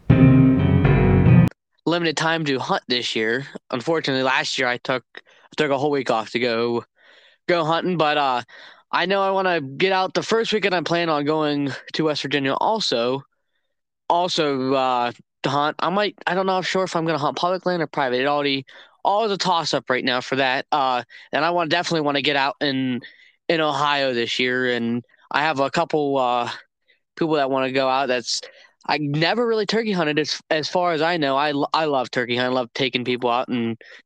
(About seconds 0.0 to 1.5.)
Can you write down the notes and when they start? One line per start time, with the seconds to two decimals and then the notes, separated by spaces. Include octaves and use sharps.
0.09 C3 D#3 C4
0.56 F#2 C#3
0.84 F#1 B2
1.25 B2 D#3 F3